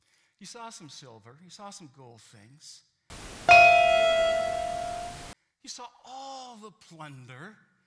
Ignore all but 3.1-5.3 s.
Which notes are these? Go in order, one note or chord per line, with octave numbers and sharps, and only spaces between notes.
E5 F5 D#7